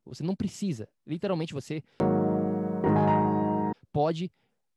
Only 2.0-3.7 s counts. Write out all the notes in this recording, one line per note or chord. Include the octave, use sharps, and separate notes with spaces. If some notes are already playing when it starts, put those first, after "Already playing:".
Already playing: G#2 D#3 F#3 A#3 C#5
G#2 D#3 F#3 A#5
G#5
A#5